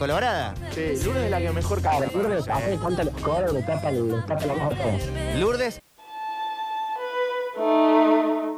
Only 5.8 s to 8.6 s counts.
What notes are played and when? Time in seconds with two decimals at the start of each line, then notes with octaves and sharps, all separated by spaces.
6.04 A5
6.98 B4
7.56 A3 D#4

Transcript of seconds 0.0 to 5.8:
colorada. Sí, Lourdes es la que mejor canta. Claro, Lourdes, aparte canta los coros, le tapa, le tapa la voz a todos. Lourdes